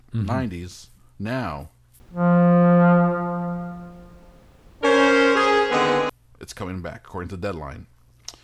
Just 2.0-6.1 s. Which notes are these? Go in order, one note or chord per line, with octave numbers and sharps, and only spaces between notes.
F3
C#4 A#4 C5
G#4
D3 D#3 G#3 B3 C4 G#4